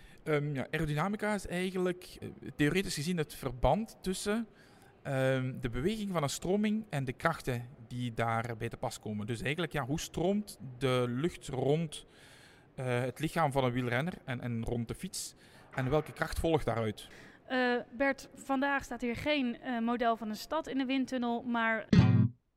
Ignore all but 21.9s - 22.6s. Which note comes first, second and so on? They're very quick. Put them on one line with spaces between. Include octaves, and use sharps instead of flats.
G#3 F3 G#2 B2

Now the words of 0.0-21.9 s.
Um, ja, aerodynamica is eigenlijk uh, theoretisch gezien het verband tussen um, de beweging van een stroming en de krachten die daarbij te pas komen. Dus eigenlijk, ja, hoe stroomt de lucht rond uh, het lichaam van een wielrenner en, en rond de fiets en welke kracht volgt daaruit? Uh, Bert, vandaag staat hier geen uh, model van een stad in de windtunnel, maar